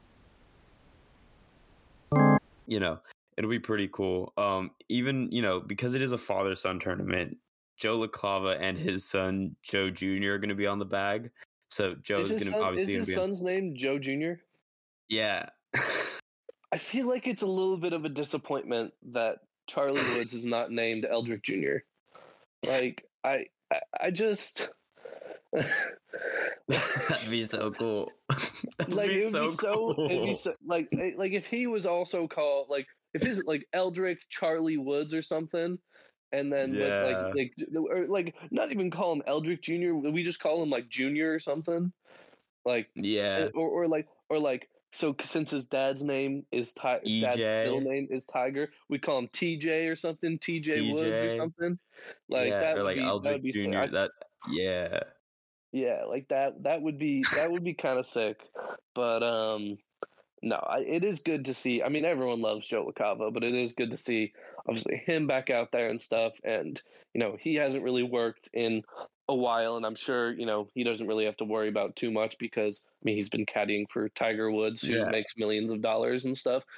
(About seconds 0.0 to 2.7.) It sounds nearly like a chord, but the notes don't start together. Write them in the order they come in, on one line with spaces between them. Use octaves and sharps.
D3 C4 G#3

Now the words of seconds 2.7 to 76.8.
you know, it'll be pretty cool. Um, even you know because it is a father son tournament. Joe LaCava and his son Joe Jr. are going to be on the bag. So Joe is his, going to son, is obviously his be on- son's name Joe Jr.? yeah. I feel like it's a little bit of a disappointment that Charlie Woods is not named Eldrick Jr. Like I I, I just That'd be so cool. That'd like be it would be so it'd be so like eh, like if he was also called like if his like Eldrick Charlie Woods or something and then with, like like or like not even call him Eldrick Jr. we just call him like Junior or something like yeah. or, or like or like so since his dad's name is Ti- his dad's middle name is Tiger, we call him TJ or something, TJ, Woods or something. Like yeah, that would like be, that Eldrick would be sick. That yeah. yeah, like that that would be that would be kind of sick. But um no, I, it is good to see. I mean, everyone loves Joe LaCava, but it is good to see obviously him back out there and stuff. And you know, he hasn't really worked in a while, and I'm sure you know he doesn't really have to worry about too much because I mean he's been caddying for Tiger Woods, who Yeah. makes millions of dollars and stuff.